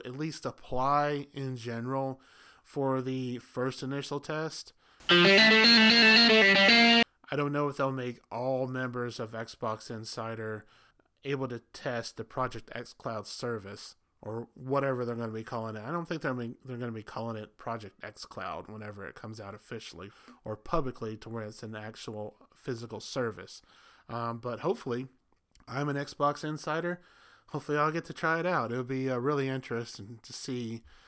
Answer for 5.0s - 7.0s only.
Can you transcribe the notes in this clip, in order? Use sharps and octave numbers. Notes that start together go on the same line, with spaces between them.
F3
G3
A3
A3
A#3
A3
A#3
A3
A#3
A3
G3
G3
A#3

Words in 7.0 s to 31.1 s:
I don't know if they'll make all members of Xbox Insider able to test the Project X Cloud service or whatever they're going to be calling it. I don't think they're they're going to be calling it Project X Cloud whenever it comes out officially or publicly to where it's an actual physical service. Um, but hopefully, I'm an Xbox insider. Hopefully, I'll get to try it out. It'll be uh, really interesting to see